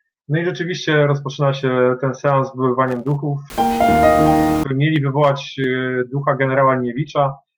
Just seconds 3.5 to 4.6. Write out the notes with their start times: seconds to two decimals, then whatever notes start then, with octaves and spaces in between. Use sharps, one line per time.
3.58 A#3 G5
3.80 F5
3.88 D#2
4.03 D#5
4.19 D#3
4.26 G5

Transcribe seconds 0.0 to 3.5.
No i rzeczywiście rozpoczyna się ten seans z wywoływaniem duchów.